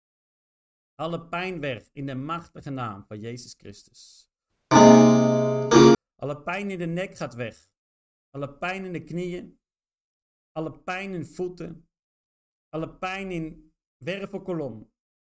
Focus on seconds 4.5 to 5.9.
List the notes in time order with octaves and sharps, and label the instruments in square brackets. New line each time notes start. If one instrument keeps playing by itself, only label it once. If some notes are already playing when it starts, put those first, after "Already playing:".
[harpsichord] C3 G#3 [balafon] A#3 C4 D#4
[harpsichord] C#3 A#3 [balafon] E4 F4 A#4